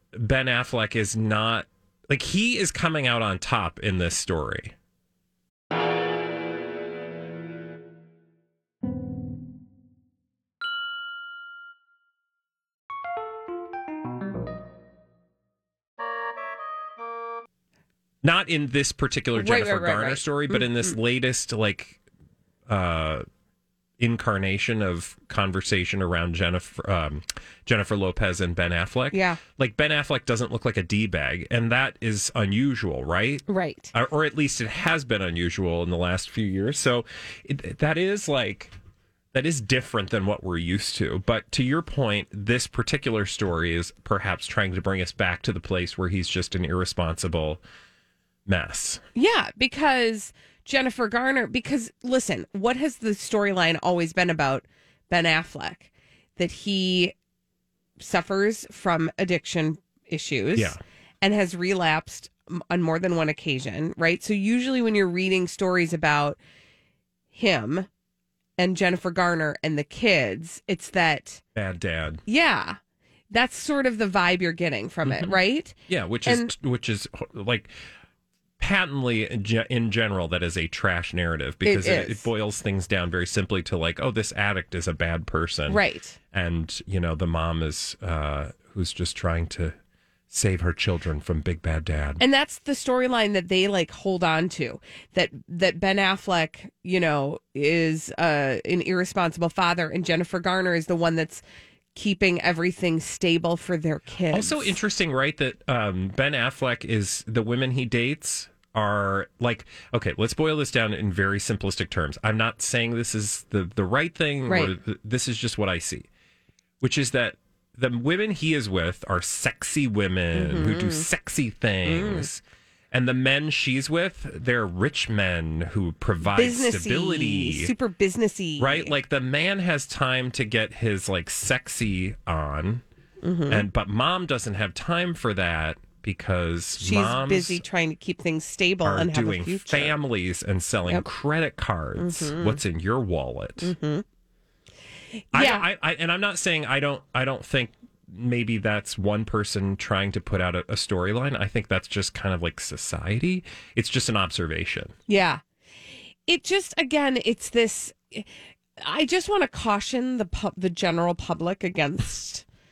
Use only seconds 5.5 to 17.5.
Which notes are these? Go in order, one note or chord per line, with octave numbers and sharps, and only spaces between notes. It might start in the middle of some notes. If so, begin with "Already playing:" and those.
E2 A#2
D#1 G2 B3 C4
F6 F#7
C#6
F5
A4
F4
G5
D#4
B2
G3
A#1
D#5
A#3 C#5 D5 A#5
C#5 E5 D6
D#5
A#3 D6